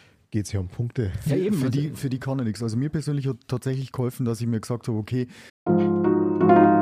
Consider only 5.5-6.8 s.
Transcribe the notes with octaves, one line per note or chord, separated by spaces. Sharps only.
G#2 F3 F4
D#4 F#4
G#2 F3 F#4
F4
D#4
F4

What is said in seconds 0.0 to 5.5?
geht es hier um Punkte. Ja, eben. für, also- die, für die kann er nichts. Also mir persönlich hat tatsächlich geholfen, dass ich mir gesagt habe, okay,